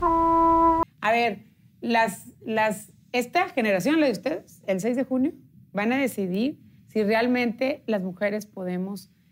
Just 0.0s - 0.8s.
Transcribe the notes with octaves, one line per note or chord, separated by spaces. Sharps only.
F4
E4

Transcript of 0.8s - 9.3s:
A ver, las, las, esta generación, la de ustedes, el 6 de junio, van a decidir si realmente las mujeres podemos